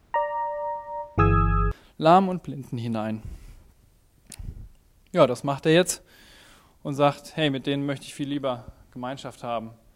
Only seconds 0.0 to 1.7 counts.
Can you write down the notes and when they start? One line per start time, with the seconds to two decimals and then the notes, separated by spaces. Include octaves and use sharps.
0.14 D5 A#5
1.18 G1 E3 G#4 D#6 E6 G#6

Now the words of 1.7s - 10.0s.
Lahm und Blinden hinein. Ja, das macht er jetzt und sagt, hey, mit denen möchte ich viel lieber Gemeinschaft haben.